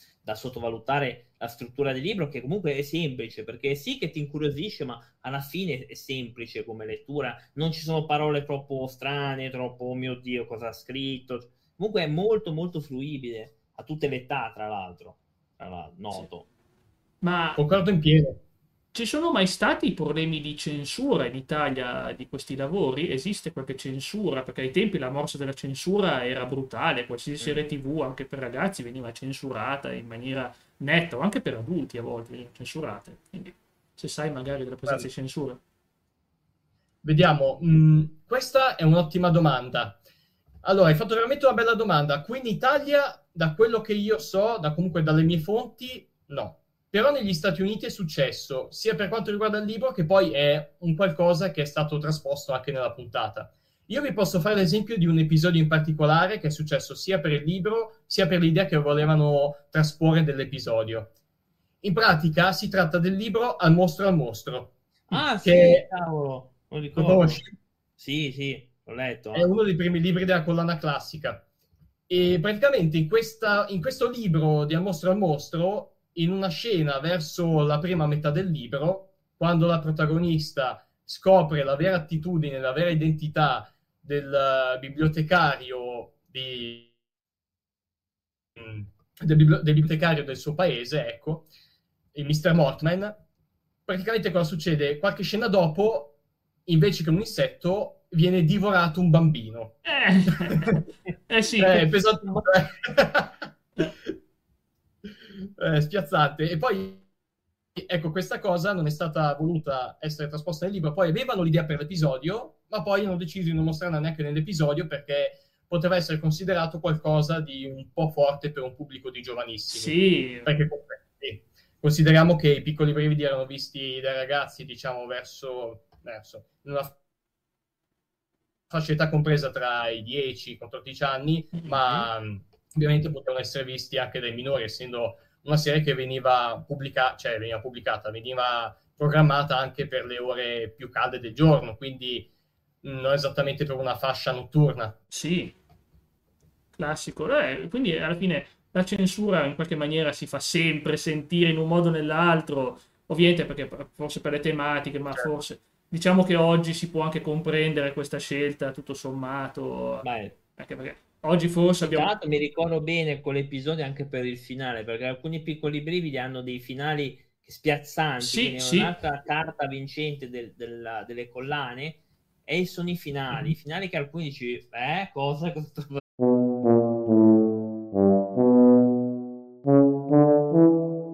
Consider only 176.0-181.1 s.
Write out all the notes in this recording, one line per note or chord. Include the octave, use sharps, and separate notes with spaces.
B2
A#2
A2
G2
B2
C#3
D3
E3